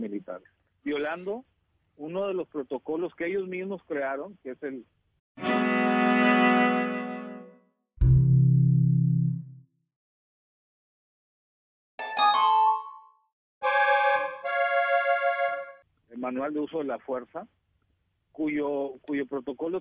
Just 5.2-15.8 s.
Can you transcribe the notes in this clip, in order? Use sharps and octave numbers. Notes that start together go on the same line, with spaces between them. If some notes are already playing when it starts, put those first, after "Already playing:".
F#3 G#3 B3
C3 E3
A5
G#5 D#6
A4 C6 C#6
C5 C#5 G#5 D6
C#5 F5